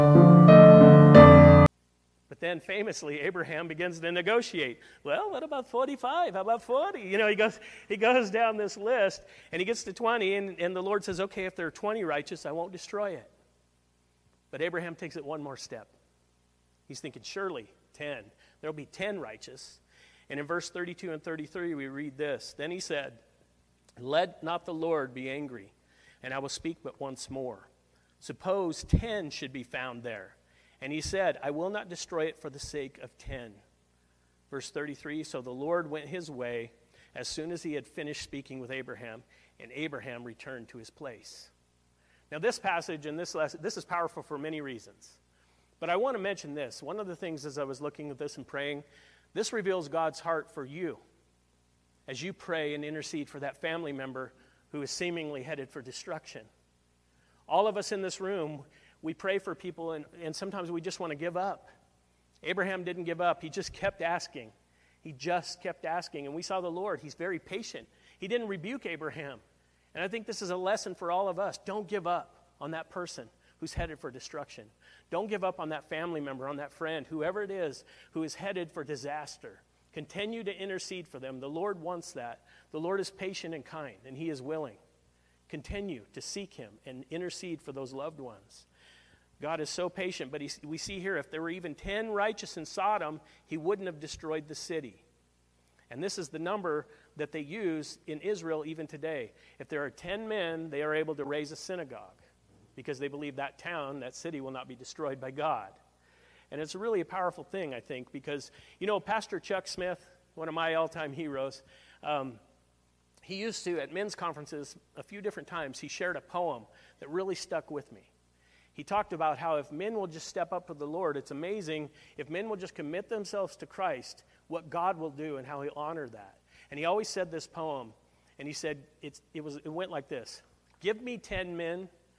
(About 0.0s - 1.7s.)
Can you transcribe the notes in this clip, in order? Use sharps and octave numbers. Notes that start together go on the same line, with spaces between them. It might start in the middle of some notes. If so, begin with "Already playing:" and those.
Already playing: D3 D5
F3
A3 D#5
D3
F2 D5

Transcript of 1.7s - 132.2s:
But then famously, Abraham begins to negotiate. Well, what about 45? How about 40? You know, he goes, he goes down this list and he gets to 20, and, and the Lord says, Okay, if there are 20 righteous, I won't destroy it. But Abraham takes it one more step. He's thinking, Surely 10. There'll be 10 righteous. And in verse 32 and 33, we read this Then he said, Let not the Lord be angry, and I will speak but once more. Suppose 10 should be found there. And he said, I will not destroy it for the sake of 10. Verse 33 So the Lord went his way as soon as he had finished speaking with Abraham, and Abraham returned to his place. Now, this passage and this lesson, this is powerful for many reasons. But I want to mention this. One of the things as I was looking at this and praying, this reveals God's heart for you as you pray and intercede for that family member who is seemingly headed for destruction. All of us in this room, we pray for people, and, and sometimes we just want to give up. Abraham didn't give up, he just kept asking. He just kept asking. And we saw the Lord, he's very patient. He didn't rebuke Abraham. And I think this is a lesson for all of us. Don't give up on that person who's headed for destruction. Don't give up on that family member, on that friend, whoever it is who is headed for disaster. Continue to intercede for them. The Lord wants that. The Lord is patient and kind, and He is willing. Continue to seek Him and intercede for those loved ones. God is so patient, but we see here if there were even 10 righteous in Sodom, He wouldn't have destroyed the city. And this is the number that they use in Israel even today. If there are 10 men, they are able to raise a synagogue because they believe that town, that city, will not be destroyed by God. And it's really a powerful thing, I think, because, you know, Pastor Chuck Smith, one of my all time heroes, um, he used to, at men's conferences, a few different times, he shared a poem that really stuck with me. He talked about how if men will just step up for the Lord, it's amazing. If men will just commit themselves to Christ, what God will do and how He'll honor that. And he always said this poem, and he said it, was, it went like this Give me 10 men